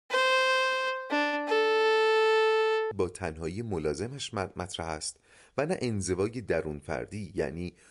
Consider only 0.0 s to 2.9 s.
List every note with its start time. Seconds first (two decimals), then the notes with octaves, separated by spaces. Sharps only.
0.11 C5
1.10 D4
1.48 A4